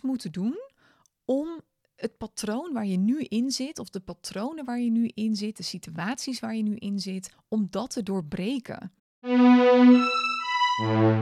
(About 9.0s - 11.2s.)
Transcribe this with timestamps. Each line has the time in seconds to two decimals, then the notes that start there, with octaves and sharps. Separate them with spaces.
9.22 B3
9.89 E6
10.38 B5
10.77 A2